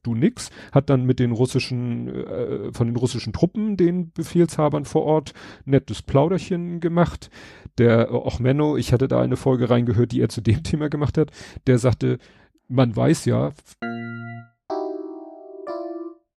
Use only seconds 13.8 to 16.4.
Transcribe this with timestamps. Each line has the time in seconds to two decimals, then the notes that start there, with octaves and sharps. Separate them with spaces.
13.82 A#2 F5 F6 B6
14.70 D#4 E4 F#4 G4
15.67 E4 F4 D5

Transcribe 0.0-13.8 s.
du nix. Hat dann mit den russischen, äh, von den russischen Truppen, den Befehlshabern vor Ort, nettes Plauderchen gemacht. Der äh, Ochmenno, ich hatte da eine Folge reingehört, die er zu dem Thema gemacht hat, der sagte, man weiß ja,